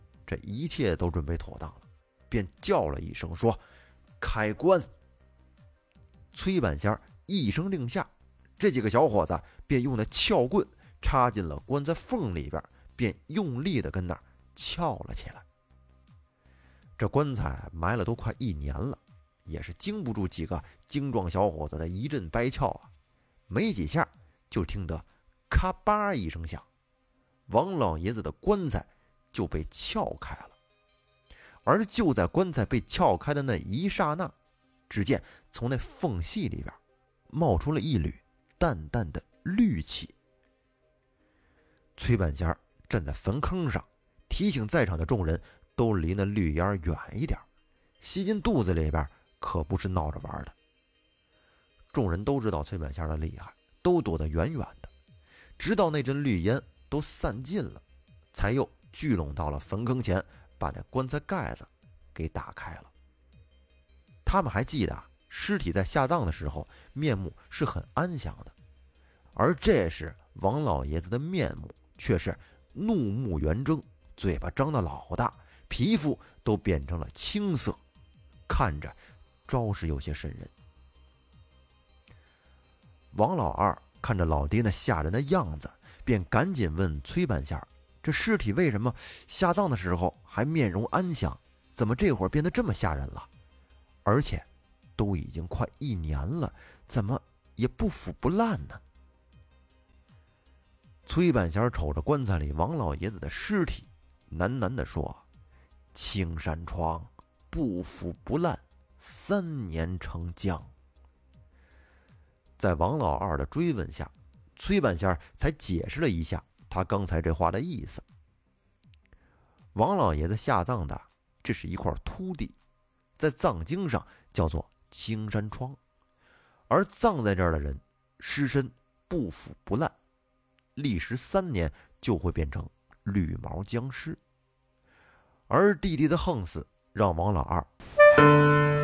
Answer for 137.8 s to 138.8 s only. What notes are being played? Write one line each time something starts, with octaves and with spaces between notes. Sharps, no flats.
D5
D3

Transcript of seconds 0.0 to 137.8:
这一切都准备妥当了，便叫了一声说：“开棺！”崔半仙一声令下，这几个小伙子便用那撬棍插进了棺材缝里边，便用力的跟那儿撬了起来。这棺材埋了都快一年了，也是经不住几个精壮小伙子的一阵掰撬啊！没几下，就听得咔吧一声响。王老爷子的棺材就被撬开了，而就在棺材被撬开的那一刹那，只见从那缝隙里边冒出了一缕淡淡的绿气。崔半仙站在坟坑上，提醒在场的众人都离那绿烟远一点，吸进肚子里边可不是闹着玩的。众人都知道崔半仙的厉害，都躲得远远的，直到那阵绿烟。都散尽了，才又聚拢到了坟坑前，把那棺材盖子给打开了。他们还记得，尸体在下葬的时候面目是很安详的，而这时王老爷子的面目却是怒目圆睁，嘴巴张得老大，皮肤都变成了青色，看着着实有些瘆人。王老二看着老爹那吓人的样子。便赶紧问崔半仙：“这尸体为什么下葬的时候还面容安详，怎么这会儿变得这么吓人了？而且都已经快一年了，怎么也不腐不烂呢？”崔半仙瞅着棺材里王老爷子的尸体，喃喃地说：“青山窗不腐不烂，三年成将。”在王老二的追问下。崔半仙才解释了一下他刚才这话的意思。王老爷子下葬的这是一块秃地，在藏经上叫做青山窗，而葬在这儿的人尸身不腐不烂，历时三年就会变成绿毛僵尸。而弟弟的横死让王老二